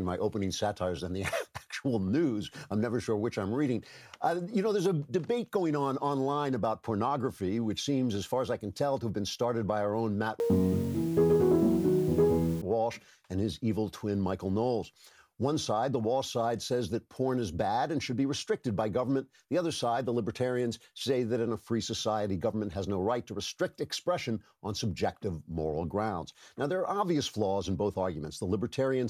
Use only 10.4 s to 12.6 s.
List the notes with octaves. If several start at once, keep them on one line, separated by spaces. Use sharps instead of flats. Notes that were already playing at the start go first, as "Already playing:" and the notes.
Already playing: A#4
F#2
F#1
E3
E2 G#4
G#4
E2 F#4
E4
F#3
D#3 F#4
E2
G#4
E2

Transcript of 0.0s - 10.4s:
my opening satires and the actual news. I'm never sure which I'm reading. Uh, you know, there's a debate going on online about pornography, which seems, as far as I can tell, to have been started by our own Matt